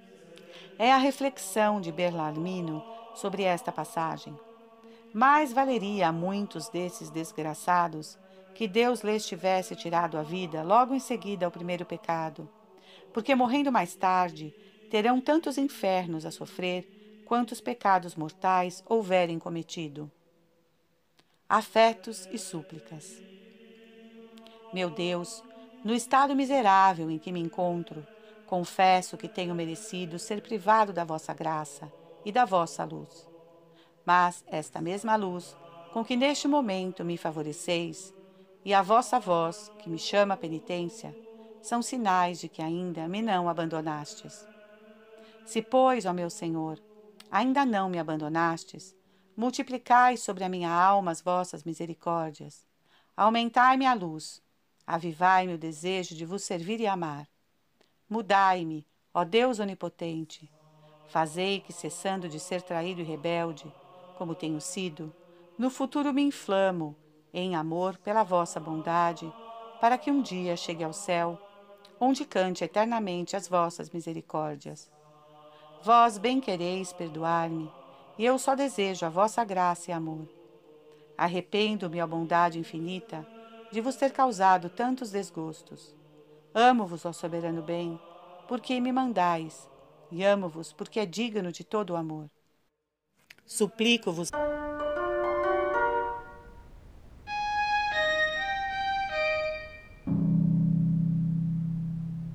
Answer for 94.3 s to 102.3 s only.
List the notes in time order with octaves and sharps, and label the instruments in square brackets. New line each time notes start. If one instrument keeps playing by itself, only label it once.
[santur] D4
D5
F4
C6
F#4
A#4
[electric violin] G#5
D#5 A#6
G5
G5
D#5 D7
[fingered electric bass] C3 E3 G3 C#4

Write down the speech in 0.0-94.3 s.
É a reflexão de Berlarmino sobre esta passagem. Mais valeria a muitos desses desgraçados que Deus lhes tivesse tirado a vida logo em seguida ao primeiro pecado, porque morrendo mais tarde terão tantos infernos a sofrer quantos pecados mortais houverem cometido. Afetos e súplicas. Meu Deus, no estado miserável em que me encontro, confesso que tenho merecido ser privado da vossa graça e da vossa luz. Mas esta mesma luz, com que neste momento me favoreceis, e a vossa voz, que me chama penitência, são sinais de que ainda me não abandonastes. Se, pois, ó meu Senhor, ainda não me abandonastes, multiplicai sobre a minha alma as vossas misericórdias, aumentai-me a luz, Avivai-me o desejo de vos servir e amar. Mudai-me, ó Deus onipotente. Fazei que, cessando de ser traído e rebelde, como tenho sido, no futuro me inflamo em amor pela vossa bondade, para que um dia chegue ao céu, onde cante eternamente as vossas misericórdias. Vós bem quereis perdoar-me, e eu só desejo a vossa graça e amor. Arrependo-me, ó bondade infinita, de vos ter causado tantos desgostos. Amo-vos, ó soberano bem, porque me mandais, e amo-vos porque é digno de todo o amor. Suplico-vos,